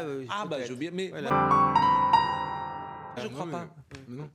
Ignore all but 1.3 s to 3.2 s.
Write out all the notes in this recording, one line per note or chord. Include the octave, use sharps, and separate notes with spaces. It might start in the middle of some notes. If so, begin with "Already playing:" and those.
Already playing: F2 D3 G3 C4 D6
C#6
A#5
B5
A#5